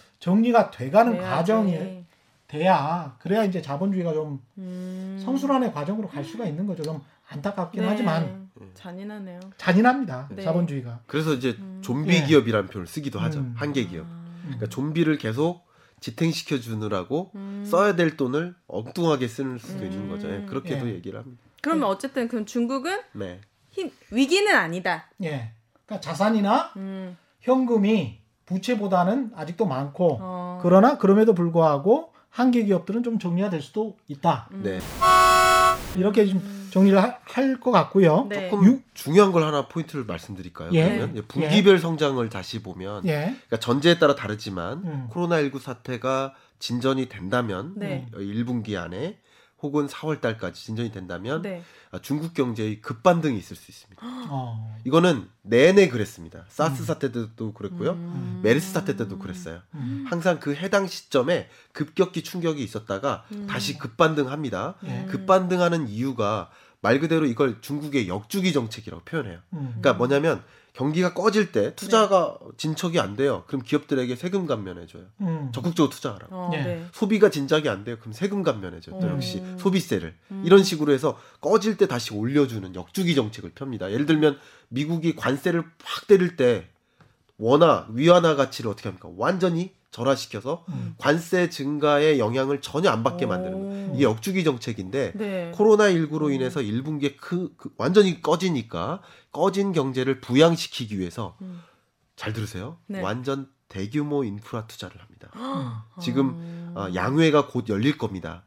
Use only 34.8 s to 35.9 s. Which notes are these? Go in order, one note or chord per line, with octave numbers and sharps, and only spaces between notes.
F#4 E5 C#6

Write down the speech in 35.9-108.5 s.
이렇게 좀 정리를 할 것 같고요. 네. 조금 유- 중요한 걸 하나 포인트를 말씀드릴까요? 예. 그러면 예, 분기별 성장을 다시 보면 예. 그러니까 전제에 따라 다르지만 음. 코로나 19 사태가 진전이 된다면 네. 어, 1분기 안에 혹은 4월 달까지 진전이 된다면 네. 아, 중국 경제의 급반등이 있을 수 있습니다. 어. 이거는 내내 그랬습니다. 사스 사태 때도 그랬고요. 음. 메르스 사태 때도 그랬어요. 음. 항상 그 해당 시점에 급격히 충격이 있었다가 음. 다시 급반등합니다. 예. 급반등하는 이유가 말 그대로 이걸 중국의 역주기 정책이라고 표현해요. 음. 그러니까 뭐냐면 경기가 꺼질 때 투자가 진척이 안 돼요. 그럼 기업들에게 세금 감면해줘요. 음. 적극적으로 투자하라고. 어, 예. 네. 소비가 진작이 안 돼요. 그럼 세금 감면해줘요. 또 음. 역시 소비세를. 이런 식으로 해서 꺼질 때 다시 올려주는 역주기 정책을 펴니다. 예를 들면 미국이 관세를 확 때릴 때 원화, 위안화 가치를 어떻게 합니까? 완전히 절하시켜서 음. 관세 증가의 영향을 전혀 안 받게 오. 만드는 거예요. 이게 역주기 정책인데 네. 코로나19로 인해서 1분기에 그, 그 완전히 꺼지니까 꺼진 경제를 부양시키기 위해서 음. 잘 들으세요. 네. 완전 대규모 인프라 투자를 합니다. 아. 지금 어, 양회가 곧 열릴 겁니다.